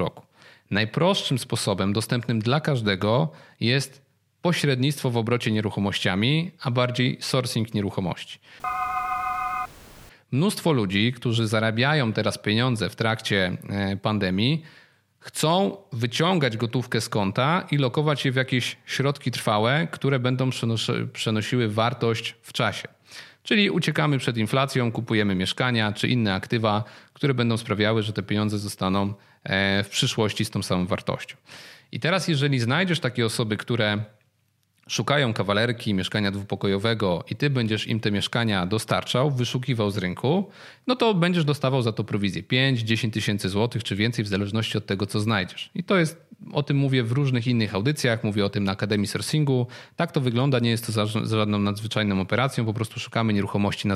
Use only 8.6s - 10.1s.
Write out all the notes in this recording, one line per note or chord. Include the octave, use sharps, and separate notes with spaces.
F#5 C6 D#6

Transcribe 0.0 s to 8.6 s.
roku. Najprostszym sposobem, dostępnym dla każdego, jest pośrednictwo w obrocie nieruchomościami, a bardziej sourcing nieruchomości.